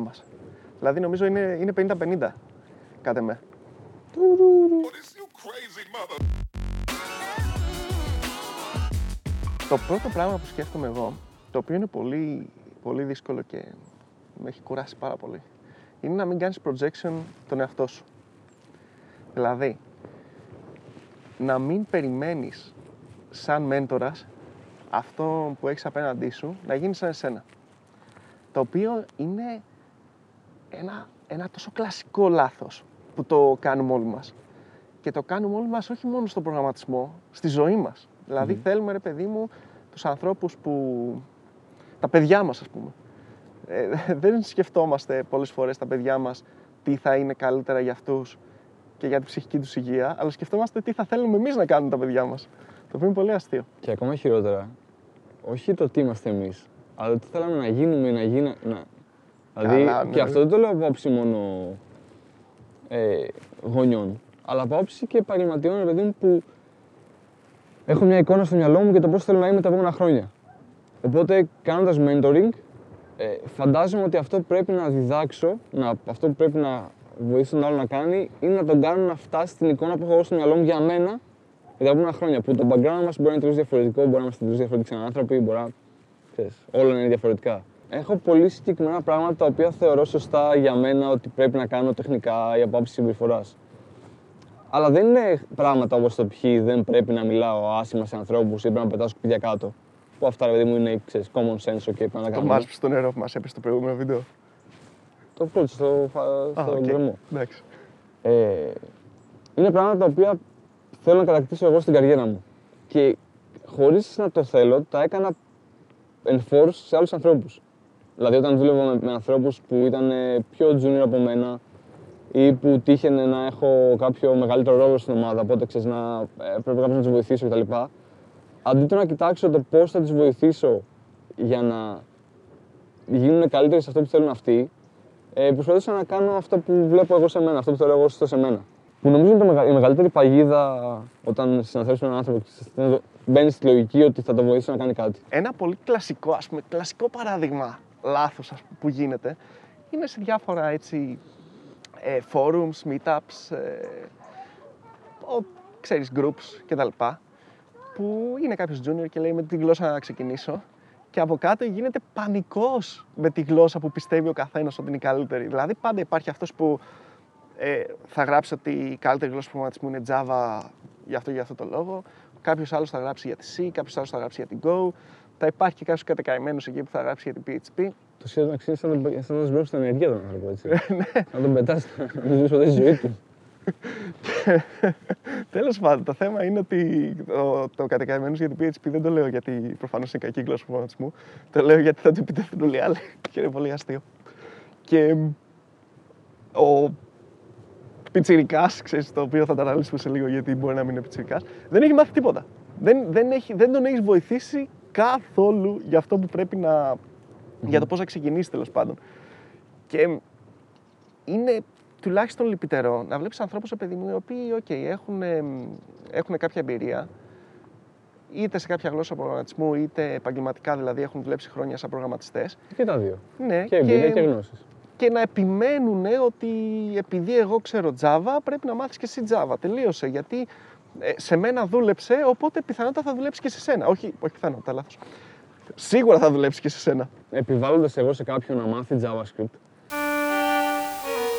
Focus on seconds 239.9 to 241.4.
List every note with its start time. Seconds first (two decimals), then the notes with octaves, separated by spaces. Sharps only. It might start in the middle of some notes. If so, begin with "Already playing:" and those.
Already playing: D4
240.29 G4
241.03 C#4 A#4
241.15 B3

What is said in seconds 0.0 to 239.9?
μας. Δηλαδή νομίζω είναι, είναι 50-50, κάτε με. Το πρώτο πράγμα που σκέφτομαι εγώ, το οποίο είναι πολύ, πολύ δύσκολο και με έχει κουράσει πάρα πολύ, είναι να μην κάνεις projection τον εαυτό σου. Δηλαδή, να μην περιμένεις σαν μέντορας αυτό που έχεις απέναντί σου να γίνει σαν εσένα. Το οποίο είναι ένα, ένα τόσο κλασικό λάθος που το κάνουμε όλοι μας. Και το κάνουμε όλοι μας όχι μόνο στον προγραμματισμό, στη ζωή μας. Δηλαδή θέλουμε ρε παιδί μου τους ανθρώπους που... τα παιδιά μας ας πούμε. Ε, δεν σκεφτόμαστε πολλές φορές τα παιδιά μας τι θα είναι καλύτερα για αυτούς και για την ψυχική τους υγεία, αλλά σκεφτόμαστε τι θα θέλουμε εμείς να κάνουν τα παιδιά μας. Το οποίο είναι πολύ αστείο. Και ακόμα χειρότερα, όχι το τι είμαστε εμείς, αλλά τι θέλαμε να γίνουμε, να γίνουμε. Να... Δηλαδή, Καλά, και ναι. αυτό δεν το λέω από άψη μόνο ε, γονιών, αλλά από άψη και επαγγελματιών, ρε παιδί μου, που έχω μια εικόνα στο μυαλό μου για το πώς θέλω να είμαι τα επόμενα χρόνια. Οπότε, κάνοντας mentoring, ε, φαντάζομαι ότι αυτό που πρέπει να διδάξω, να, αυτό που πρέπει να βοηθήσω τον άλλο να κάνει, είναι να τον κάνω να φτάσει στην εικόνα που έχω εγώ στο μυαλό μου για μένα για τα επόμενα χρόνια. Που το background μας μπορεί να είναι τελείως διαφορετικό, μπορεί να είμαστε τελείως διαφορετικοί σαν άνθρωποι, μπορεί να. Ξέρεις, όλα να είναι διαφορετικά. Έχω πολύ συγκεκριμένα πράγματα τα οποία θεωρώ σωστά για μένα ότι πρέπει να κάνω τεχνικά ή από άψη συμπεριφοράς. Αλλά δεν είναι πράγματα όπως το π.χ. δεν πρέπει να μιλάω άσχημα σε ανθρώπους ή πρέπει να πετάω σκουπίδια κάτω. Που αυτά, ρε παιδί μου, είναι ξέρεις, common sense και πρέπει να Το κάνουμε. μάσπι στο νερό που μας έπεσε στο προηγούμενο βίντεο. Το πρώτο στο, φα- Α, στο οκ. γκρεμό. Εντάξει. Ε, είναι πράγματα τα οποία θέλω να κατακτήσω εγώ στην καριέρα μου. Και χωρίς να το θέλω, τα έκανα enforce σε άλλους ανθρώπους. Δηλαδή, όταν δούλευα με, με ανθρώπους που ήταν ε, πιο junior από μένα ή που τύχαινε να έχω κάποιο μεγαλύτερο ρόλο στην ομάδα, οπότε ξέρεις να ε, πρέπει κάποιος να τους βοηθήσω κτλ. Αντί το να κοιτάξω το πώς θα τους βοηθήσω για να γίνουν καλύτεροι σε αυτό που θέλουν αυτοί, ε, προσπαθούσα να κάνω αυτό που βλέπω εγώ σε μένα, αυτό που θέλω εγώ σωστό σε μένα. Που νομίζω είναι το μεγα- η μεγαλύτερη παγίδα όταν συναθρέψει έναν άνθρωπο και μπαίνεις στη λογική ότι θα το βοηθήσω να κάνει κάτι. Ένα πολύ κλασικό, ας πούμε, κλασικό παράδειγμα λάθος ας πούμε, που γίνεται είναι σε διάφορα έτσι ε, forums, meetups, ε, ο, ξέρεις, groups κτλ. Που είναι κάποιος junior και λέει με τι γλώσσα να ξεκινήσω και από κάτω γίνεται πανικός με τη γλώσσα που πιστεύει ο καθένας ότι είναι η καλύτερη. Δηλαδή πάντα υπάρχει αυτός που ε, θα γράψει ότι η καλύτερη γλώσσα προγραμματισμού είναι Java για αυτό για αυτό το λόγο. Κάποιος άλλος θα γράψει για τη C, κάποιος άλλος θα γράψει για την Go. Θα υπάρχει και κάποιος κατεκαημένο εκεί που θα γράψει για την PHP. Το σχέδιο να ξέρεις σαν να σαν να σμπρώξει την ενεργεία τον άνθρωπο, έτσι. να τον πετάς, να μην ζήσει ποτέ τη ζωή του. Τέλος πάντων, το θέμα είναι ότι το, το κατεκαημένο για την PHP δεν το λέω γιατί προφανώς είναι κακή γλώσσα προγραμματισμού. Το λέω γιατί θα του επιτεθούν όλοι οι άλλοι και είναι πολύ αστείο. Και ο πιτσιρικάς, ξέρεις, το οποίο θα τα αναλύσουμε σε λίγο γιατί μπορεί να μην είναι πιτσιρικάς, δεν έχει μάθει τίποτα. Δεν, δεν, έχει, δεν τον έχεις βοηθήσει καθόλου για αυτό που πρέπει να. για το πώς να ξεκινήσει τέλος πάντων. Και είναι τουλάχιστον λυπητερό να βλέπεις ανθρώπους, παιδί μου, οι οποίοι okay, έχουν, εμ, έχουν κάποια εμπειρία είτε σε κάποια γλώσσα προγραμματισμού, είτε επαγγελματικά δηλαδή έχουν δουλέψει χρόνια σαν προγραμματιστές. Και τα δύο. Ναι, Και εμπειρία και γνώσεις. και να επιμένουν ότι επειδή εγώ ξέρω Java, πρέπει να μάθεις και εσύ Java. Τελείωσε. Γιατί ε, σε μένα δούλεψε, οπότε πιθανότατα θα δουλέψει και σε σένα. Όχι, όχι πιθανότατα, λάθος. Σίγουρα θα δουλέψει και σε σένα. Επιβάλλοντας εγώ σε κάποιον να μάθει JavaScript,